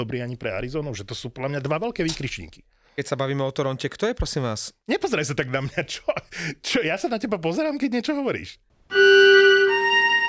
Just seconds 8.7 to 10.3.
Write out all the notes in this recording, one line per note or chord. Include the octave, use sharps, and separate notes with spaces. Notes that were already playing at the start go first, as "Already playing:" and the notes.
G4 F#6
A#5